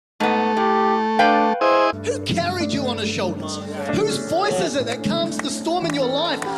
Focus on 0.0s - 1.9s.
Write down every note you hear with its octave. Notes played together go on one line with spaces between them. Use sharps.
G#2 A3 B3
A2 G4
D4 B4 F5 G5
E4 G#4 C5 D#5